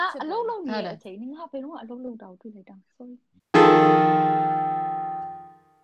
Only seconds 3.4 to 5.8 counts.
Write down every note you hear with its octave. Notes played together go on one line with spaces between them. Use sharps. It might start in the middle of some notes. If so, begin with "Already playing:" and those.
D#3 F3 F4 G#4 A4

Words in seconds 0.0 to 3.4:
အလုံးလုံးနေတဲ့အချိန်ငါဘယ်တော့အလုံးလုံးတောင်တွေ့လိုက်တာ sorry